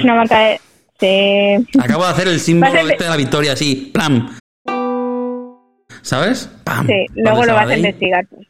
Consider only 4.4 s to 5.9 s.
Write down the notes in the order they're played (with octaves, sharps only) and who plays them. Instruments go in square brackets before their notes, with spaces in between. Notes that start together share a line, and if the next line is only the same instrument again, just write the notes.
[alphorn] B3 [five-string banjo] G4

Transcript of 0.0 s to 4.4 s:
es una marca de sí, Acabo de hacer el símbolo este de la victoria así, ¡plam!